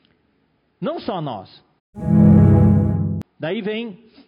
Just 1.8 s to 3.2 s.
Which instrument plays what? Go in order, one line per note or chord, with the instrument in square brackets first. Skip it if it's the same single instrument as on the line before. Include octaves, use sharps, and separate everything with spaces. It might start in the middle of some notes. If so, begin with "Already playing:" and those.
[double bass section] D2 G2 C3 E3 G#3